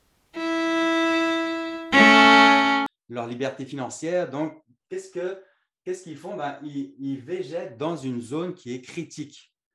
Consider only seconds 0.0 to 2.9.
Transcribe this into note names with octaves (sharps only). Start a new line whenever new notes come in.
E4
A3 C#4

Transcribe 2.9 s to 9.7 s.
leur liberté financière. Donc, qu'est-ce que qu'est-ce qu'ils font? Ben, ils, ils végètent dans une zone qui est critique.